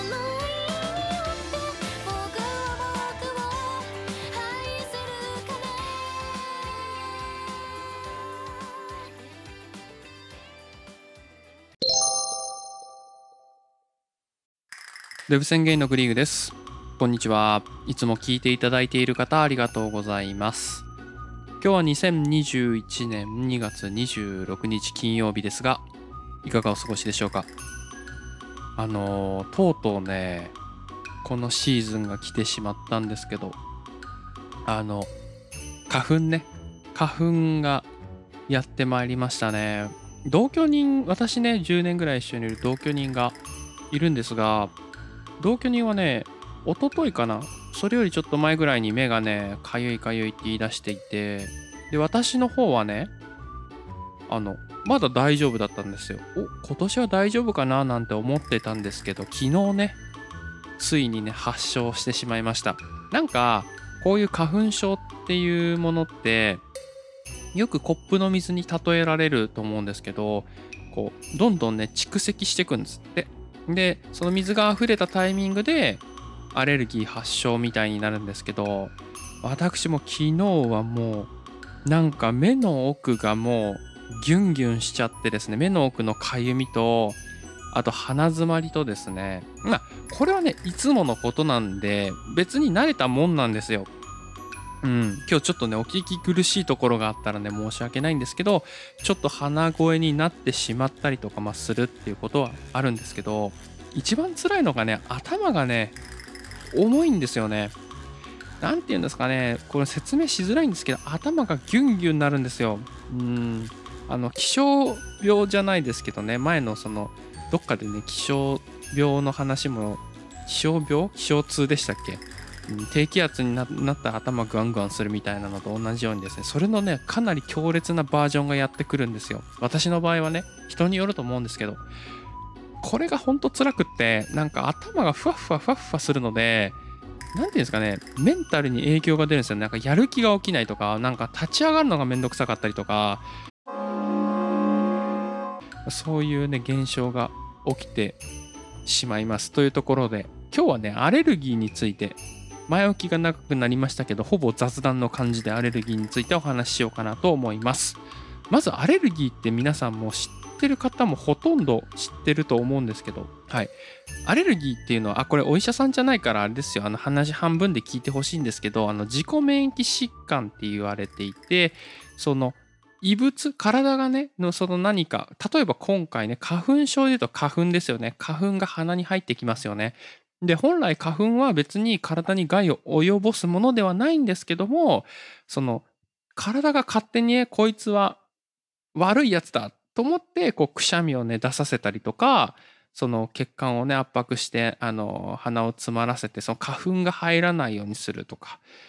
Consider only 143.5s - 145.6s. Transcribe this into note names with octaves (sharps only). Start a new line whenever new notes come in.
G#3 B3 C#4 D4 F4 C5